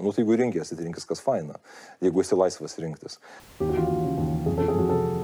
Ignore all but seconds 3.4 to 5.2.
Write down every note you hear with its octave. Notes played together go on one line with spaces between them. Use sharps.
D#2 G4
F#4
E3 F4
D#2 F#4
C#3
D#2
E3
F2 G#4
A4
F3
G#4
F2 F#4
C3 A4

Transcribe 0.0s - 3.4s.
Nu, tai jeigu rinkėsi, tai rinkis kas faina, jeigu esi laisvas rinktis.